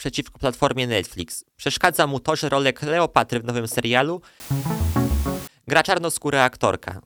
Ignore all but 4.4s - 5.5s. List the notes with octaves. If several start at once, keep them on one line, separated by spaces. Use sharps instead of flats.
C#3
E3 A3
E2
B2 A3 C#4 F#4
C#2
C#3 F#3